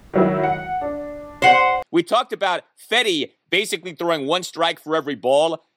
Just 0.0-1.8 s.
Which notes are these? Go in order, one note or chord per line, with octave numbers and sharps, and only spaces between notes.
D#3 F#3 E4
F#5
D4
C5 F#5